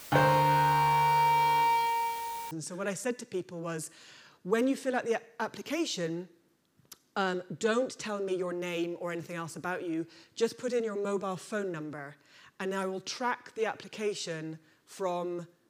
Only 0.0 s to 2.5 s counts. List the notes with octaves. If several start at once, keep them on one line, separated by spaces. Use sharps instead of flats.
D2 A#4 C5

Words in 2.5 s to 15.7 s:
And so what I said to people was, when you fill out the application, um, don't tell me your name or anything else about you. Just put in your mobile phone number, and I will track the application from